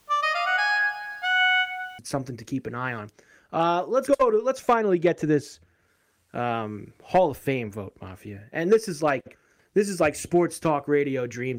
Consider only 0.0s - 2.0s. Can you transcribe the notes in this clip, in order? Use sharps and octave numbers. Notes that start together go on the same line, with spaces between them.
D5
D#5
F5
F#5
G#5
F#5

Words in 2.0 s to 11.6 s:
it's something to keep an eye on. Uh, let's go to let's finally get to this um, Hall of Fame vote, Mafia. And this is like this is like sports talk radio dream